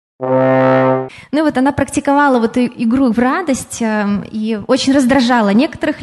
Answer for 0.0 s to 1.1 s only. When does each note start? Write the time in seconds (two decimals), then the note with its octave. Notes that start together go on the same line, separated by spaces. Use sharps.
0.22 C3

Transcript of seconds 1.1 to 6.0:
Ну и вот она практиковала вот эту игру в радость э, и очень раздражала некоторых